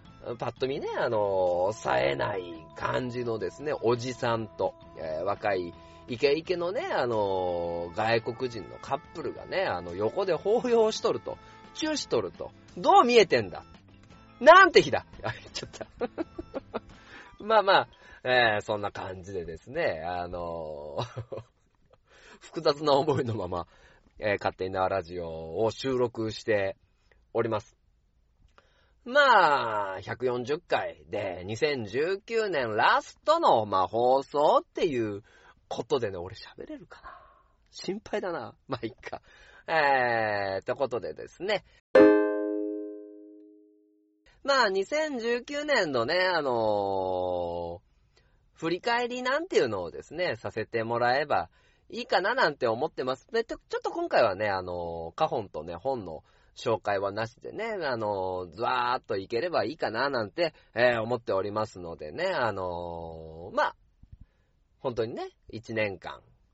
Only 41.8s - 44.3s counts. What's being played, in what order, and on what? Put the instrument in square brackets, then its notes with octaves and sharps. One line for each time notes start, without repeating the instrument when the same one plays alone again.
[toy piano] D#4 G#4 D#5 [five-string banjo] C5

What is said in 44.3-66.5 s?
まあ、2019年のね、あのー 振り返りなんていうのをですね、させてもらえばいいかななんて思ってます。で、ちょっと今回はね、あのー、カホンとね、本の紹介はなしでね、あの、ずわーっといければいいかななんて、えー、思っておりますのでね、あのまあ、本当にね、1年間、